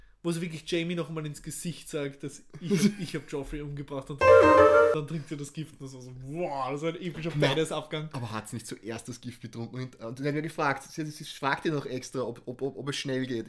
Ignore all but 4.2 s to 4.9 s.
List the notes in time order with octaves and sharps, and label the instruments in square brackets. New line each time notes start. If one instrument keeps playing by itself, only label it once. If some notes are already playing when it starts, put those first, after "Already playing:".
[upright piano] C5
[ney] A#4 [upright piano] D5
[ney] D#4 [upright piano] C5
[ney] A4 [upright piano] D5
[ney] A#4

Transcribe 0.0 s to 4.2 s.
Wo sie wirklich Jamie nochmal ins Gesicht sagt, dass ich, ich habe Joffrey umgebracht und